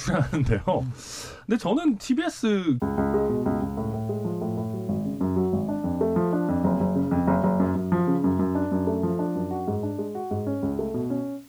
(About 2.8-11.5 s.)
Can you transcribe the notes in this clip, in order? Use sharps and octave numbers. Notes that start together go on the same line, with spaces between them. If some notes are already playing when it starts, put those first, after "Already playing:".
C#2
C#2
G#3
B2
C#2
C#2
A2
A2
G#3
F3
A2
A2
F#3
G#1
C#3
F#2
F#3
G#1
D4
F2
A3
F3
D4
F2
F#1
F#1
C#3
F2
F#1
F#1
F#2
F#2
F3
C#3
F#2
F#2
D4
F#2
A3
F3
D4
F#2
F#4
G#2
D4
G#3
F#4
G#2
C#4
C#2
A3
B2
C#4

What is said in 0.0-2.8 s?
출연하는데요. 근데 저는 TBS